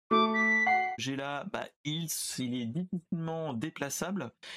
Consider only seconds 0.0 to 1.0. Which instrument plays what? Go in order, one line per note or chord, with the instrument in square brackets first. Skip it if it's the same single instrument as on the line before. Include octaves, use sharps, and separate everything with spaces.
[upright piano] A3 [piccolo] D6
[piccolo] B6
[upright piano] F#5 [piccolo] C7